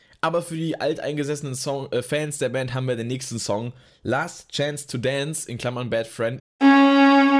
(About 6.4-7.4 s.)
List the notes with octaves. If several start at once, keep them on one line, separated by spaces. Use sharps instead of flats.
C#4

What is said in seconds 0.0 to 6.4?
Aber für die alteingesessenen Song, äh, Fans der Band haben wir den nächsten Song. Last Chance to Dance, in Klammern Bad Friend.